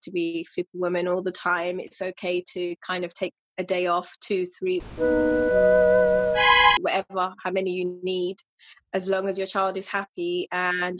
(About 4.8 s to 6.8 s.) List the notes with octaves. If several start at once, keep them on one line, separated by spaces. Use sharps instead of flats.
A#3 B3 D#4 B4
F#3 D#5
G#5 B5 C6